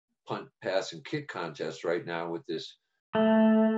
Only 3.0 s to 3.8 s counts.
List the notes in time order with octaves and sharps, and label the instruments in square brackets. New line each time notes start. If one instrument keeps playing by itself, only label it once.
[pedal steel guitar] A3